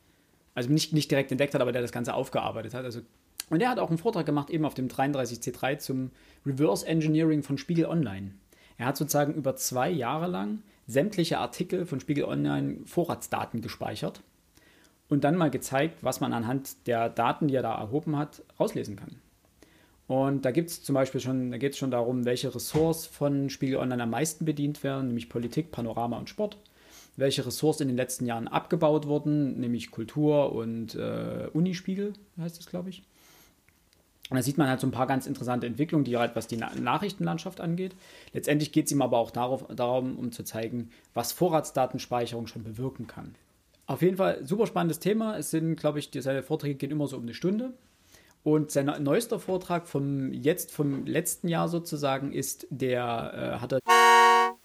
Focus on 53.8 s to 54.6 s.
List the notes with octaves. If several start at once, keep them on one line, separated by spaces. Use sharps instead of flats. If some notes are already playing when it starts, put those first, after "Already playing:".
A#3 F#4 A#5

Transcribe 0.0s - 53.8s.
Also nicht, nicht direkt entdeckt hat, aber der das Ganze aufgearbeitet hat. Also, und der hat auch einen Vortrag gemacht, eben auf dem 33C3 zum Reverse Engineering von Spiegel Online. Er hat sozusagen über zwei Jahre lang sämtliche Artikel von Spiegel Online Vorratsdaten gespeichert und dann mal gezeigt, was man anhand der Daten, die er da erhoben hat, rauslesen kann. Und da gibt es zum Beispiel schon, da geht es schon darum, welche Ressorts von Spiegel Online am meisten bedient werden, nämlich Politik, Panorama und Sport. Welche Ressorts in den letzten Jahren abgebaut wurden, nämlich Kultur und äh, Unispiegel, heißt es, glaube ich. Und da sieht man halt so ein paar ganz interessante Entwicklungen, die halt, was die Na Nachrichtenlandschaft angeht. Letztendlich geht es ihm aber auch darauf, darum, um zu zeigen, was Vorratsdatenspeicherung schon bewirken kann. Auf jeden Fall super spannendes Thema. Es sind, glaube ich, die, seine Vorträge gehen immer so um eine Stunde. Und sein neuester Vortrag vom jetzt vom letzten Jahr sozusagen ist, der äh, hat er